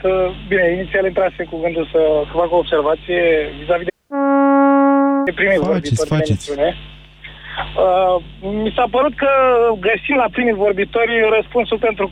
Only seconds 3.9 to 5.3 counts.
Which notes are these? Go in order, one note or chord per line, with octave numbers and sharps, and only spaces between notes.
C#4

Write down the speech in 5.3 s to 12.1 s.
de primii Faceți, vorbitori faceți. din emisiune. Uh, mi s-a părut că găsim la primii vorbitori răspunsul pentru